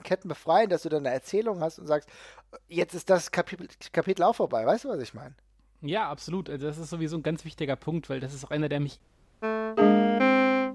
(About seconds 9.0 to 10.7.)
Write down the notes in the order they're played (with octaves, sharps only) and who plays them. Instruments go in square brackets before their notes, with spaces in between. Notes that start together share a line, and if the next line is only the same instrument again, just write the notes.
[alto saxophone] A3
[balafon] G#3 D4 G#4 [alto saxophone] A#3
[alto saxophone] C4